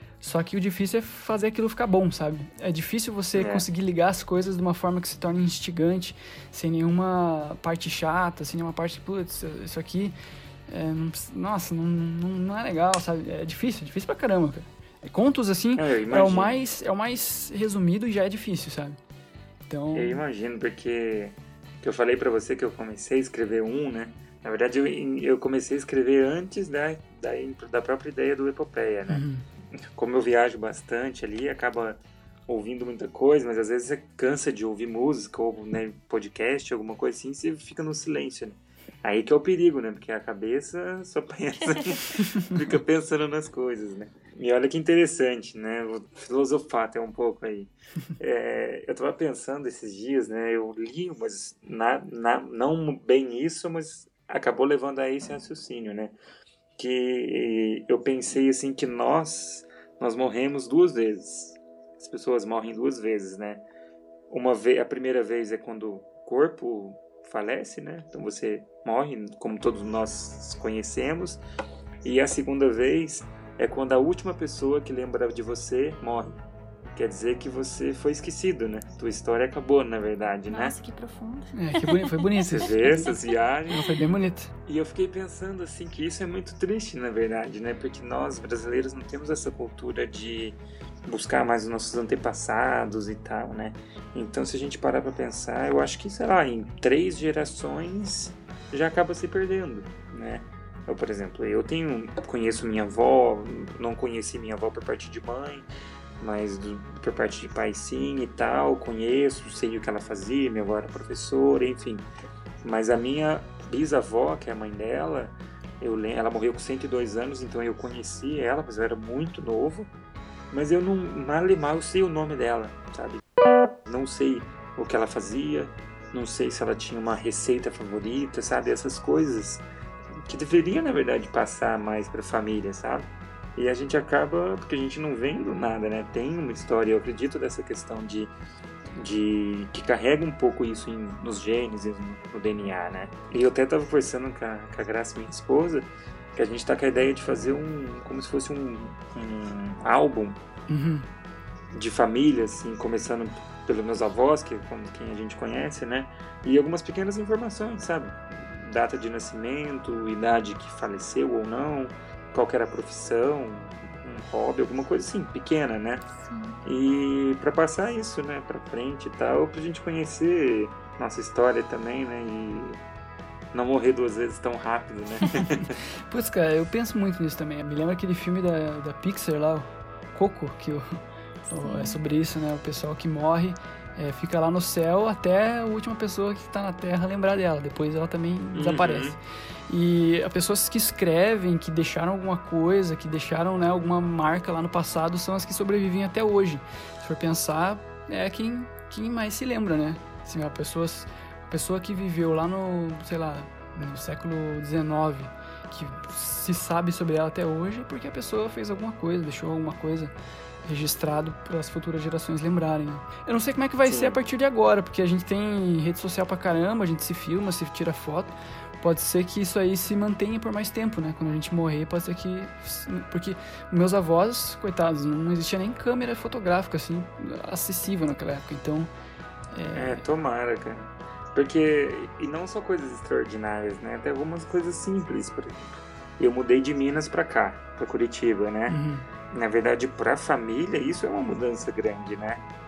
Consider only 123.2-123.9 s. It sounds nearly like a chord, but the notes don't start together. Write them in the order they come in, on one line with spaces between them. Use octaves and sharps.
B4 D5 B3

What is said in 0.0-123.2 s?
Só que o difícil é fazer aquilo ficar bom, sabe? É difícil você é. conseguir ligar as coisas de uma forma que se torne instigante, sem nenhuma parte chata, sem nenhuma parte, putz, isso aqui é, nossa, não, não, não, é legal, sabe? É difícil, difícil pra caramba, cara. Contos, assim, é, é, o mais, é o mais resumido e já é difícil, sabe? Então... Eu imagino, porque que eu falei para você que eu comecei a escrever um, né? Na verdade, eu, eu comecei a escrever antes da, da, da própria ideia do Epopeia, né? Uhum. Como eu viajo bastante ali, acaba ouvindo muita coisa, mas às vezes você cansa de ouvir música ou né, podcast, alguma coisa assim, você fica no silêncio, né? Aí que é o perigo, né? Porque a cabeça só pensa, fica pensando nas coisas, né? E olha que interessante, né? Vou filosofar até um pouco aí. É, eu tava pensando esses dias, né? Eu li, mas na, na, não bem isso, mas acabou levando a esse raciocínio, né? Que eu pensei assim que nós nós morremos duas vezes. As pessoas morrem duas vezes, né? Uma vez, a primeira vez é quando o corpo falece, né? Então você morre, como todos nós conhecemos. E a segunda vez é quando a última pessoa que lembra de você morre. Quer dizer que você foi esquecido, né? Tua história acabou, na verdade, Nossa, né? Nossa, que profundo. É, que bonito, foi bonito. Você vê essas viagens. Não, foi bem bonito. E eu fiquei pensando, assim, que isso é muito triste, na verdade, né? Porque nós, brasileiros, não temos essa cultura de buscar mais os nossos antepassados e tal, né? Então, se a gente parar para pensar, eu acho que, sei lá, em três gerações já acaba se perdendo, né? Eu, por exemplo, eu tenho, conheço minha avó, não conheci minha avó por parte de mãe, mas do, por parte de pai sim e tal, conheço, sei o que ela fazia, minha avó era professora, enfim. Mas a minha bisavó, que é a mãe dela, eu, ela morreu com 102 anos, então eu conheci ela, mas eu era muito novo. Mas eu não, mal e mal, eu sei o nome dela, sabe?